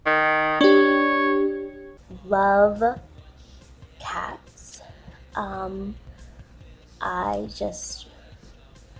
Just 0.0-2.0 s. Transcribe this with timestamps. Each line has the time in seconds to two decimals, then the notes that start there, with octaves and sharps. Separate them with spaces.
0.06 D#3
0.61 D4 G4 C#5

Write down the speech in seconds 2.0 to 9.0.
love cats. Um, I just